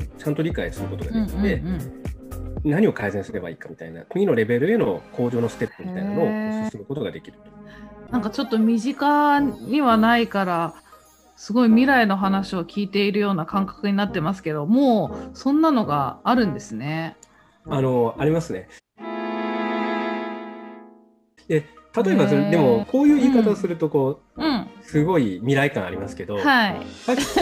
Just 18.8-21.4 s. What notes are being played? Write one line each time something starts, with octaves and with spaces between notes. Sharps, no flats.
A3 B3 E4 F4 G#4